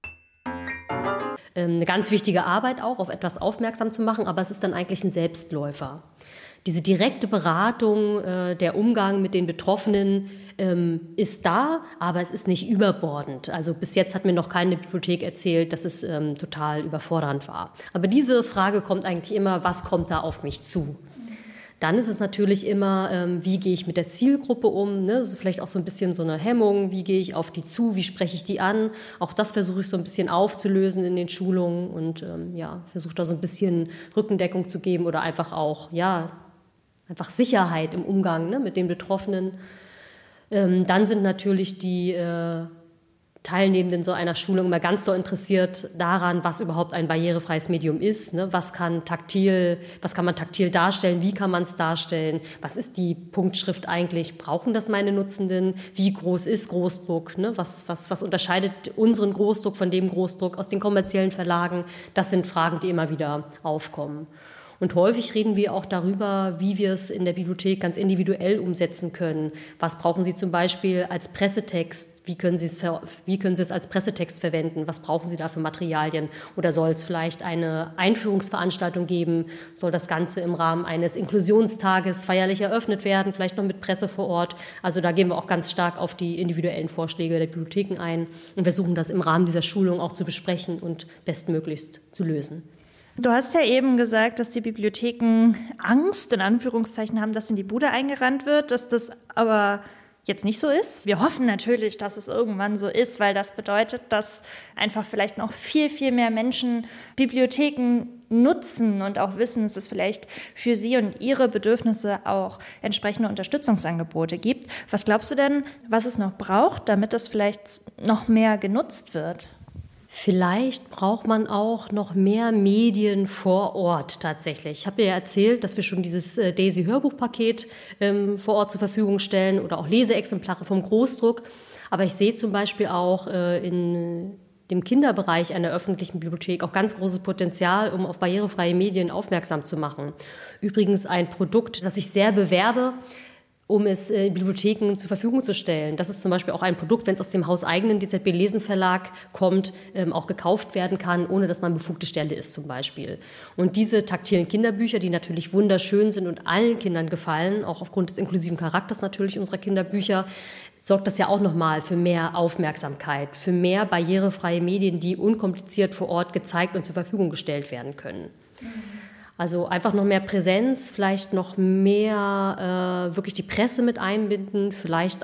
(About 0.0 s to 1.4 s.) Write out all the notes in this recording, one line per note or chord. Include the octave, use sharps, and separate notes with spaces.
E7
F2
A#6 C7 D7
F1 G2 B2 F#3 A4 F5
G4 G#4 D5 B5 D6 F6
C4 D4 G#4 C5